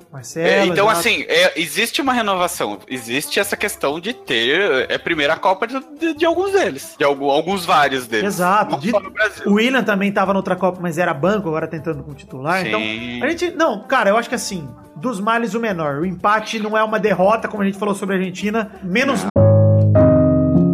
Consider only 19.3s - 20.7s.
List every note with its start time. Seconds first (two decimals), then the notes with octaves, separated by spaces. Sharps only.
19.36 G#2 D#3 C#5
19.95 F2 C3 D#3 D#5
20.54 C#3 F3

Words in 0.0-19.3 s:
Marcelo. É, então, assim, é, existe uma renovação. Existe essa questão de ter é a primeira Copa de, de- de alguns deles. De algum- alguns vários deles. Exato. De-. O William também tava noutra Copa, mas era banco, agora tentando com titular. Sim. Então, a gente. Não, cara, eu acho que assim, dos males o menor. O empate não é uma derrota, como a gente falou sobre a Argentina, menos Não.